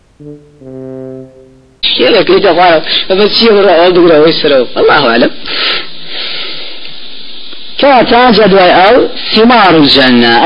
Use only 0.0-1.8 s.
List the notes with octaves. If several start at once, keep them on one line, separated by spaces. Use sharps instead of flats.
D3
C3